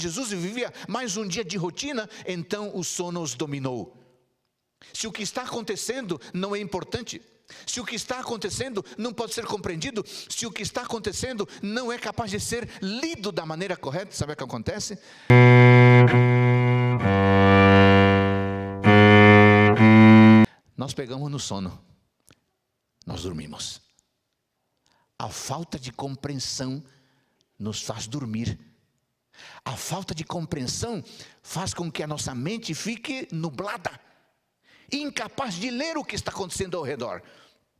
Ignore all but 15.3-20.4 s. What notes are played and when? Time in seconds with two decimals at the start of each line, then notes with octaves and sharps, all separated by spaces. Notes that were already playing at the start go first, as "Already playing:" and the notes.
Already playing: B2
16.09 B2
17.00 G2
18.84 G#2
19.76 A2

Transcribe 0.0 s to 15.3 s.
Jesus vivia mais um dia de rotina, então o sono os dominou. Se o que está acontecendo não é importante, se o que está acontecendo não pode ser compreendido, se o que está acontecendo não é capaz de ser lido da maneira correta, sabe o que acontece?